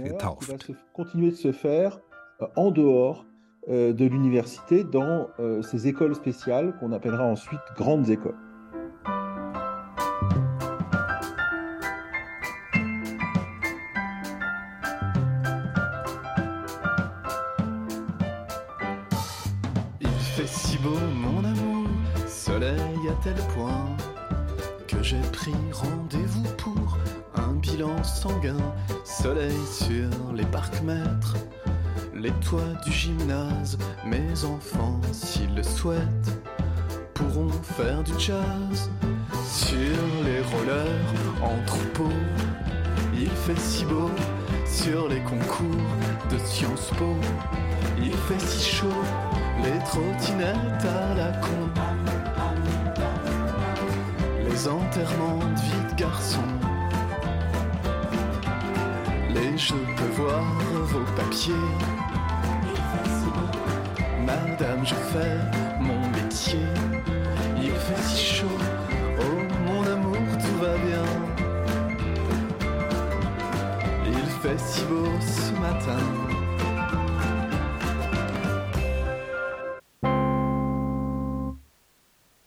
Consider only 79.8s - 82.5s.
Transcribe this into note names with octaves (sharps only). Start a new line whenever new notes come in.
C#2 C4 C6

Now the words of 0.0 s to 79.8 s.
getauft. en dehors euh, de l'université dans euh, ces écoles spéciales qu'on appellera ensuite grandes écoles. Tel point que j'ai pris rendez-vous pour un bilan sanguin. Soleil sur les parcs-mètres, les toits du gymnase. Mes enfants, s'ils le souhaitent, pourront faire du jazz sur les rollers en troupeau. Il fait si beau sur les concours de Sciences Po. Il fait si chaud, les trottinettes à la con les enterrements de vie de garçon. Les je peux voir vos papiers. Madame, je fais mon métier. Il fait si chaud, oh mon amour, tout va bien. Il fait si beau ce matin.